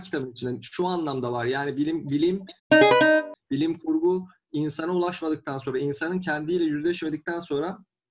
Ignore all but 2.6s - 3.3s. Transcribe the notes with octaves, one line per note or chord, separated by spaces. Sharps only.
D#4
G#4
B4
D#4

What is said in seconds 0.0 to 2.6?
kitabın içinde. Şu anlamda var. Yani bilim bilim